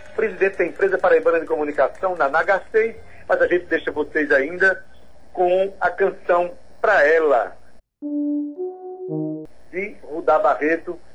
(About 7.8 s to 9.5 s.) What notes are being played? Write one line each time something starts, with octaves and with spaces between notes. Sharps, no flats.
D4
F#4
D#3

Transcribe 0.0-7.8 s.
presidente da empresa Paraibana de Comunicação, na NH6, mas a gente deixa vocês ainda com a canção Pra Ela,